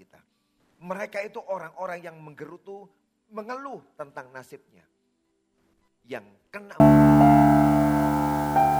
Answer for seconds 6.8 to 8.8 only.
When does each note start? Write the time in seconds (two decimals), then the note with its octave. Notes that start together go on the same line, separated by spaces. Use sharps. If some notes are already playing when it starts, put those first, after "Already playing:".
Already playing: D2 D3 A3 E5
7.21 F5
8.56 G5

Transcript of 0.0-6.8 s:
kita. Mereka itu orang-orang yang menggerutu, mengeluh tentang nasibnya yang kena